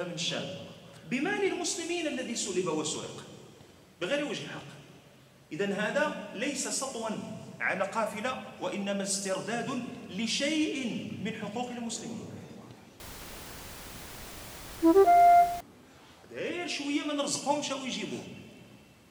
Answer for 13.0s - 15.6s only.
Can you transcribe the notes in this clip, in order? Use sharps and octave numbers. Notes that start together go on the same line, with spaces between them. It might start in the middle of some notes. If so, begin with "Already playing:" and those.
E4
G4
F5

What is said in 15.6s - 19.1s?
غير شوية ما نرزقهمش أو يجيبوه